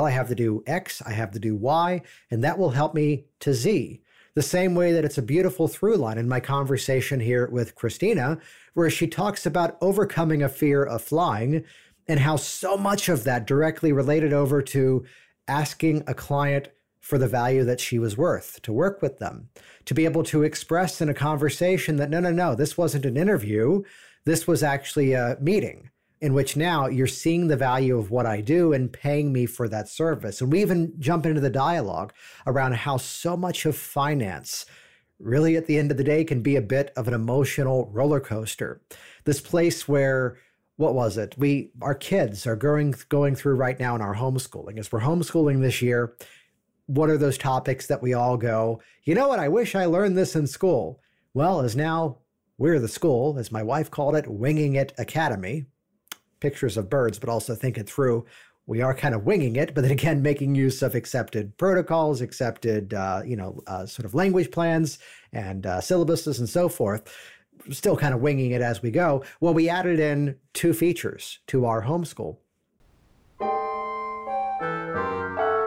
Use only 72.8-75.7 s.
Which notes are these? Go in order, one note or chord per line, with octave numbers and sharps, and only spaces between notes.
A3 D#5 G5 C6
C#5 G5
E3 A4 B4 G6
F#2 G4 A#4 C6
C#4 A4 E5 F#5 F#6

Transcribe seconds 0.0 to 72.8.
I have to do X, I have to do Y, and that will help me to Z. The same way that it's a beautiful through line in my conversation here with Christina, where she talks about overcoming a fear of flying and how so much of that directly related over to asking a client for the value that she was worth, to work with them, to be able to express in a conversation that no, no, no, this wasn't an interview. This was actually a meeting in which now you're seeing the value of what I do and paying me for that service. And we even jump into the dialogue around how so much of finance really at the end of the day can be a bit of an emotional roller coaster. This place where what was it? We our kids are going going through right now in our homeschooling. As we're homeschooling this year, what are those topics that we all go, you know what, I wish I learned this in school. Well, as now we're the school, as my wife called it, winging it academy. Pictures of birds, but also think it through we are kind of winging it, but then again, making use of accepted protocols, accepted, uh, you know, uh, sort of language plans and uh, syllabuses and so forth. Still kind of winging it as we go. Well, we added in two features to our homeschool.